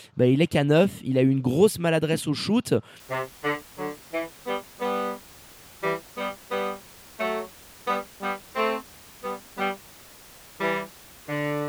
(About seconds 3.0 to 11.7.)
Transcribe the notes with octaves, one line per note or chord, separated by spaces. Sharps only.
C3
D3
D3 F#3
E3
G3 B3
G3 B3
E3 G3
G3 B3
G3 B3
F#3 A3
G3 B3
G3 B3
A3 C4
G3 B3
G3 B3
E3 G3
D3